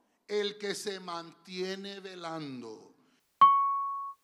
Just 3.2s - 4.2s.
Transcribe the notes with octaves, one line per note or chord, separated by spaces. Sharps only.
C#6